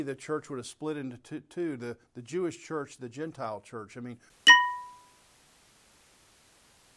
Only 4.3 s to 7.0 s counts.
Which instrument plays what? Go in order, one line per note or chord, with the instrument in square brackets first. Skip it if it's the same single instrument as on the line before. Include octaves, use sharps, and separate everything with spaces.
[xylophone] B5 A#6 F#7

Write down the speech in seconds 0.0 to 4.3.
the church would have split into two, the, the Jewish church, the Gentile church. I mean,